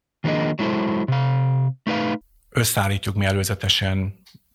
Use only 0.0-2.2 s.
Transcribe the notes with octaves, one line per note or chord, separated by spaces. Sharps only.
D#3 F3 A#3 D4 G#4 D#5
F#3 G#3 E4 A4 C5
C3 F5
A3 D#4 B4 F5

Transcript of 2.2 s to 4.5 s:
összeállítjuk mi előzetesen